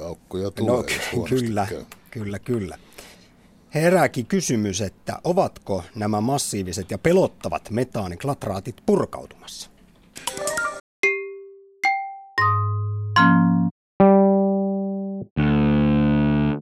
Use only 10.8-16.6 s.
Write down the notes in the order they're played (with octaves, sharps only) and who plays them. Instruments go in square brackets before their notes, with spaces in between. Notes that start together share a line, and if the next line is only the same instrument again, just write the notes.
[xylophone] G4 C7
G5 C7
[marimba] G#2 D#6 [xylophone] A#6
[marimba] F3 A#3 C#4 [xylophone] C6 F6
[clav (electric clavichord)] G3
[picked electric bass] D2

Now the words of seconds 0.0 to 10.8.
aukkoja tulee. No, kyllä, kyllä, kyllä. Herääkin kysymys, että ovatko nämä massiiviset ja pelottavat metaaniklatraatit purkautumassa?